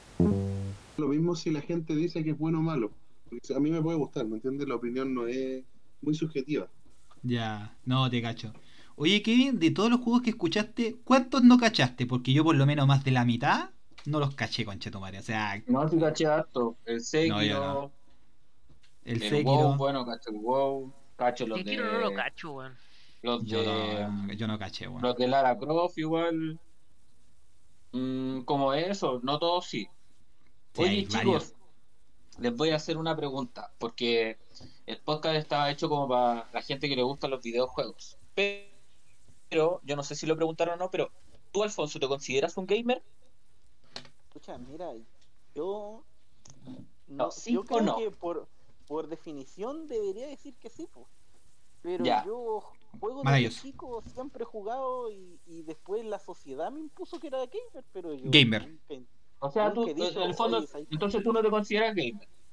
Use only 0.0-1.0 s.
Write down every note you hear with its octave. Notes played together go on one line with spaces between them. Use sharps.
F2
G#3
G2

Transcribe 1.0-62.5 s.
lo mismo si la gente dice que es bueno o malo. A mí me puede gustar, ¿me entiendes? La opinión no es muy subjetiva. Ya, no te cacho. Oye, Kevin, de todos los juegos que escuchaste, ¿cuántos no cachaste? Porque yo por lo menos más de la mitad no los caché, conchetumare. O sea, No, sí caché harto. El Sekiro, No, no. el el Sekiro... WoW, bueno, cacho el WoW, cacho los Sekiro de... no lo cacho, weón. Los Yo de... no, yo no caché, weón. Los de Lara Croft igual. Mm, como eso, no todos sí. Oye chicos, varios. les voy a hacer una pregunta, porque el podcast estaba hecho como para la gente que le gustan los videojuegos. Pero, yo no sé si lo preguntaron o no, pero tú Alfonso, ¿te consideras un gamer? Escucha, mira, yo. No, No, ¿sí yo o creo no? que por, por definición debería decir que sí, po. Pero Ya. yo juego desde chico, siempre he jugado y, y después la sociedad me impuso que era gamer, pero yo Gamer. nunca- O sea, tú, dicho, en el fondo, entonces tú no te consideras gamer.